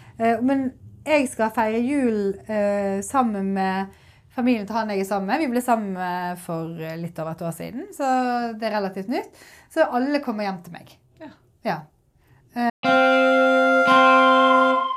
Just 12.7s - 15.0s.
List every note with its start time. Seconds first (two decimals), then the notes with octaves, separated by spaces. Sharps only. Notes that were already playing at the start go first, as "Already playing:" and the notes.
12.84 C4 F5
13.87 C4 C6